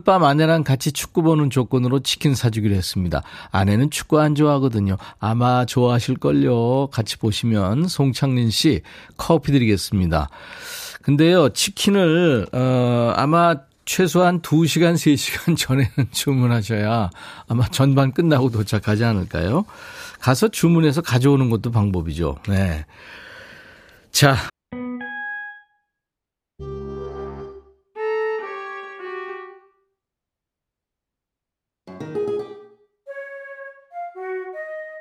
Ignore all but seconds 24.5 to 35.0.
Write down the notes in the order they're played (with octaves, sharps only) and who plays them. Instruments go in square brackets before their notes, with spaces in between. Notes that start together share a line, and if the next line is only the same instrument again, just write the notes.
[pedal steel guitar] B3
G#5
[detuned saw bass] C#2 [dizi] G4
[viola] A4 A#5
G4 C#5
F#4 G4
[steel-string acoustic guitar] F#2
D#3
G#4
G#4
G4
[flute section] C#5
F5
F#4
D#5